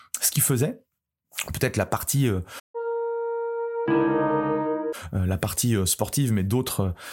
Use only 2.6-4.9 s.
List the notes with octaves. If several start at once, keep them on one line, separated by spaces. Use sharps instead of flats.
A#4
C#2 D3 D#4 E4